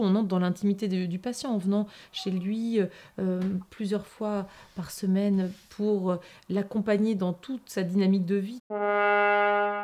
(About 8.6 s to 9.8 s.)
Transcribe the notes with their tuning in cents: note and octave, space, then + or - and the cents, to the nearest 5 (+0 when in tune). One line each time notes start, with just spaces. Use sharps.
G#3 -20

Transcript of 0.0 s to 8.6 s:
On entre dans l'intimité du patient en venant chez lui plusieurs fois par semaine pour l'accompagner dans toute sa dynamique de vie.